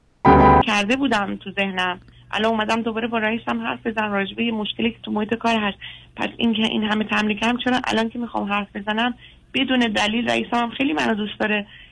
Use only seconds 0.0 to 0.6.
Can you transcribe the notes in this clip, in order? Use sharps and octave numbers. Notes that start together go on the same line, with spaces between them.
D2 C#3 G3 B3 G5 B5
G5 B5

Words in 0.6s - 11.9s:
کرده بودم تو ذهنم. الان اومدم دوباره با رئیسم حرف بزنم. راجع به یه مشکلی که تو محیط کار هست. پس این که این همه تمرین کردم چرا الان که می‌خوام حرف بزنم؟ بدون دلیل رئیسم هم خیلی منو دوست داره.